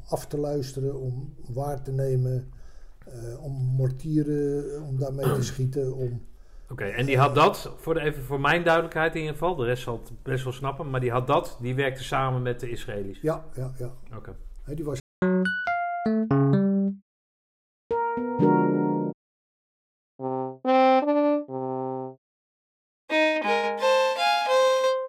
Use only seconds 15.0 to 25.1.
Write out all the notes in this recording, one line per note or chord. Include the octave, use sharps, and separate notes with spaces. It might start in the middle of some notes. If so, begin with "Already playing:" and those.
F#3
F#6
F5
A3
C#3
G3
A#4
B3
D3 F3 G#3 D4 F#4 A#4
C3
C4
D4
C3
D#4
G#3 A#4
C5 A5
F5 G#5
C5